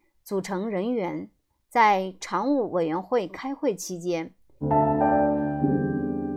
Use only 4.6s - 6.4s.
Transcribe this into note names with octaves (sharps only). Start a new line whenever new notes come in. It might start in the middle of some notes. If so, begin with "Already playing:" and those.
Already playing: D2 D3 A3 C4
E5 A5
D5 G5
E2 D3 G3 C4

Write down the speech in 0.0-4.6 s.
组成人员。在常务委员会开会期间，